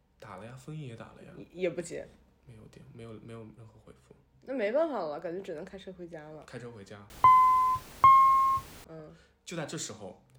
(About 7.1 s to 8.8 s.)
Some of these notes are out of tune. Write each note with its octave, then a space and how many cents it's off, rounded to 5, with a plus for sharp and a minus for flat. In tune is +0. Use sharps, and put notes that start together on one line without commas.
C6 -40
C6 +40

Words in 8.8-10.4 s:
嗯就在这时候，